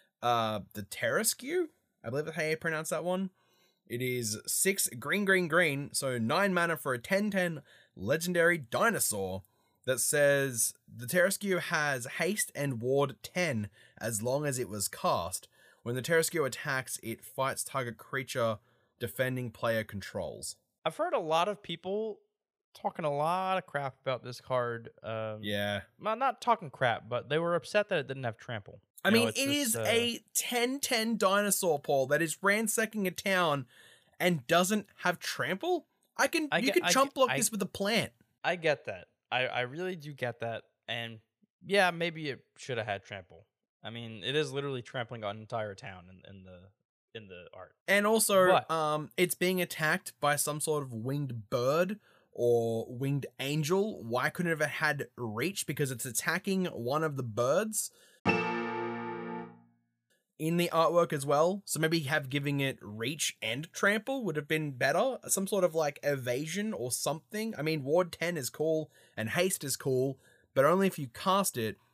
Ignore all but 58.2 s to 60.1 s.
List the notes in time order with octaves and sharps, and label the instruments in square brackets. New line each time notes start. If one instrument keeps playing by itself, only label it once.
[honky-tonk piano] A#2 F3 A4 E7